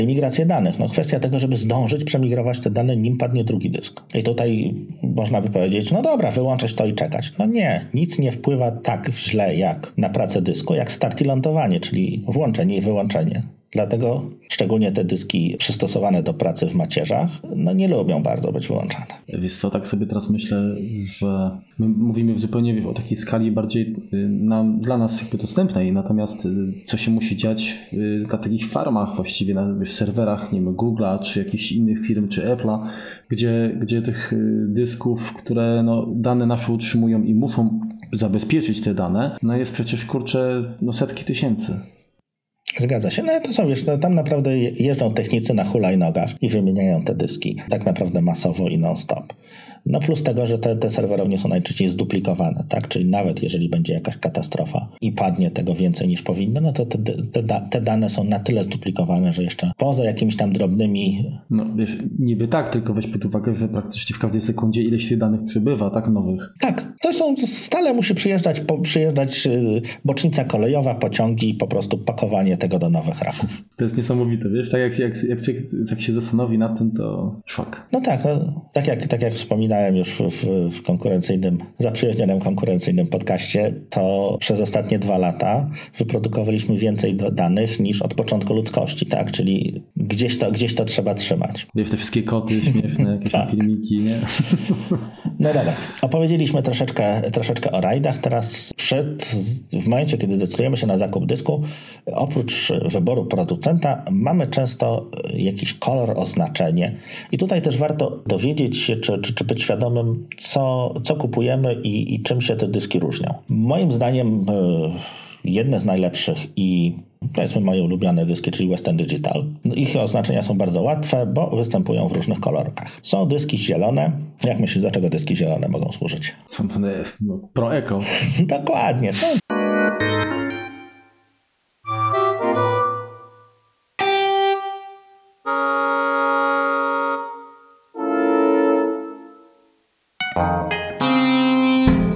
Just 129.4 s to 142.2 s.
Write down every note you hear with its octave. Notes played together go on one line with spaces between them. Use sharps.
G#3 A#3 D4 F#4 B4
G#2 D#4 A4 C6 A#6
C#4 F4
G5
A2 D6
F#4 G4 E5
A#3 C4 F4 G4 A#4 D#5
A2 B4 D6
G4
C#4 G#4 A#4
A3 C#4 E4 F4 A4 A#4
F#5
F2 D#3
G#4 D#5
C#3 C4
D#1 F3 G#3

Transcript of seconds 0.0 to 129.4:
migrację danych. No kwestia tego, żeby zdążyć przemigrować te dane, nim padnie drugi dysk. I tutaj można by powiedzieć, no dobra, wyłączać to i czekać. No nie, nic nie, wpływa tak źle jak na pracę dysku, jak start i lądowanie, czyli włączenie i wyłączenie. Dlatego szczególnie te dyski przystosowane do pracy w macierzach, no nie lubią bardzo być wyłączane. Wiesz co, tak sobie teraz myślę, że my mówimy w zupełnie wiesz, o takiej skali bardziej y, dla nas jakby dostępnej, natomiast y, co się musi dziać y, na takich farmach właściwie, na wiesz, serwerach, nie wiem, Google'a, czy jakichś innych firm, czy Apple'a, gdzie, gdzie tych dysków, które no, dane nasze utrzymują i muszą zabezpieczyć te dane, no jest przecież kurczę no setki tysięcy. Zgadza się. No to są, wiesz, no, tam naprawdę jeżdżą technicy na hulajnogach i wymieniają te dyski tak naprawdę masowo i non-stop. No plus tego, że te, te serwerownie są najczęściej zduplikowane, tak? Czyli nawet jeżeli będzie jakaś katastrofa i padnie tego więcej niż powinno, no to te, te, te dane są na tyle zduplikowane, że jeszcze poza jakimiś tam drobnymi... No wiesz, niby tak, tylko weź pod uwagę, że praktycznie w każdej sekundzie ileś tych danych przybywa, tak? Nowych. Tak. To są, stale musi przyjeżdżać, po, przyjeżdżać y, bocznica kolejowa, pociągi po prostu pakowanie tego do nowych raków. To jest niesamowite, wiesz? Tak jak, jak, jak, jak się zastanowi nad tym, to szok. No tak, no, tak, jak, tak jak wspominałem, wspominałem już w, w konkurencyjnym, zaprzyjaźnionym konkurencyjnym podcaście, to przez ostatnie dwa lata wyprodukowaliśmy więcej danych niż od początku ludzkości, tak? Czyli gdzieś to, gdzieś to trzeba trzymać. Wiesz, te wszystkie koty śmieszne, jakieś tak. filmiki, nie? No dobra, opowiedzieliśmy troszeczkę, troszeczkę o rajdach. Teraz przed, w momencie, kiedy decydujemy się na zakup dysku, oprócz wyboru producenta, mamy często jakiś kolor, oznaczenie. I tutaj też warto dowiedzieć się, czy, czy, czy być świadomym, co, co kupujemy i, i czym się te dyski różnią. Moim zdaniem e, jedne z najlepszych i powiedzmy moje ulubione dyski, czyli Western Digital. Ich oznaczenia są bardzo łatwe, bo występują w różnych kolorkach. Są dyski zielone. Jak myślisz, do czego dyski zielone mogą służyć? Są to no, pro-eco. Dokładnie. Są